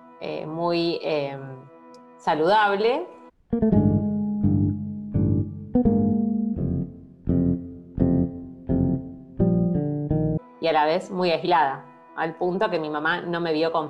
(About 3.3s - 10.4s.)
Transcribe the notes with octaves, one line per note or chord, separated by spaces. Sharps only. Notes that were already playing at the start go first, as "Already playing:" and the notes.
A#3
A3
A1 G2 D3 F#3 G#3
A1 G2 D3
A1 G2 D3
B3
A1 G2 D3 G#3 A#3
F#1 F2 C3
F#1 F2 C3
F#1 F2 C3
F#1 F2 C3
A#1 A#2 F3 G3
D3
A#1 A#2 D#3